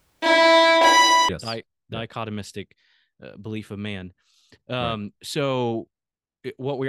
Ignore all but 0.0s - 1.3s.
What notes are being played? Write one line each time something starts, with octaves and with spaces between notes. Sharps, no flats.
E4
B5